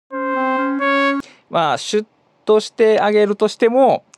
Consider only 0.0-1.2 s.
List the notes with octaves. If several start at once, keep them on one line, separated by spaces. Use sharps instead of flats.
C#4 C5
C4
C#4
C#4 C#5